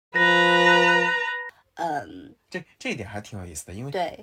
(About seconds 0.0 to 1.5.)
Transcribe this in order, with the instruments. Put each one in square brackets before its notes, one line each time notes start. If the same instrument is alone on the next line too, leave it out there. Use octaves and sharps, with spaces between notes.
[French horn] F3 [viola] B4 A#5 [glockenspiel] A#6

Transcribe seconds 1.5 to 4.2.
嗯，这这一点还挺有意思的，因为对。